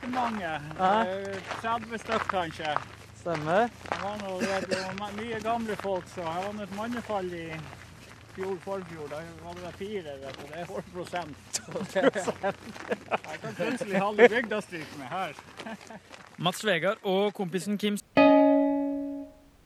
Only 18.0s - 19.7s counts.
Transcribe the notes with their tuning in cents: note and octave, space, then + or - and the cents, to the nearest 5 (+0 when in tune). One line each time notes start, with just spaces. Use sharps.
C#4 +25 D#5 +0